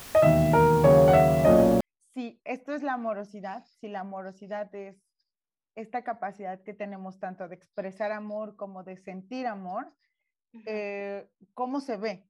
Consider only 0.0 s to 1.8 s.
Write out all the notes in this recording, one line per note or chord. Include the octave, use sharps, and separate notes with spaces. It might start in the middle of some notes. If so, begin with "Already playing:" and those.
D#5
E1 D#2 D#3 E5
A#4
D#2 C#3 F#3 A#3 C#4 C#5
F#5
E5
B1 A#2 A#3 C#4 D#5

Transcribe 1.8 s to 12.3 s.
si esto es la amorosidad, si la amorosidad es esta capacidad que tenemos tanto de expresar amor como de sentir amor, eh, ¿cómo se ve?